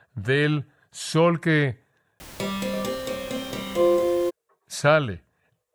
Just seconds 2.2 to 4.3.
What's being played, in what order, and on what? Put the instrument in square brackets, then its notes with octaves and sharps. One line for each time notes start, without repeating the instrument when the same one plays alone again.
[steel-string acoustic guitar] G3 [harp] D5
[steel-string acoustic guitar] C4
[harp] D5
[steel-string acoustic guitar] C4
[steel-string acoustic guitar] G3 [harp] C#5
[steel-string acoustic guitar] C4
G3
[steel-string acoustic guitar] F4 [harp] C5
[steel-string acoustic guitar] F4